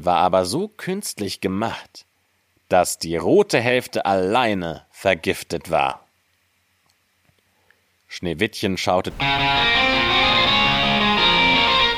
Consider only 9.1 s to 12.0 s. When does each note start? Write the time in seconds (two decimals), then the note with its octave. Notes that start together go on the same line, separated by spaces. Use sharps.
9.21 C#3
9.39 C#3
9.57 A#3
9.75 C4
9.93 A#2
10.10 C4 F#4
10.23 G#4
10.29 A#2
10.35 C5
10.47 G#3 C#5
10.65 C#3
10.83 G#3
11.00 G#3
11.18 F3 A#4
11.36 F2
11.54 A#3 C#5
11.67 C5
11.79 A#4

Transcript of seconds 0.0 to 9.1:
war aber so künstlich gemacht, dass die rote Hälfte alleine vergiftet war. Schneewittchen schaute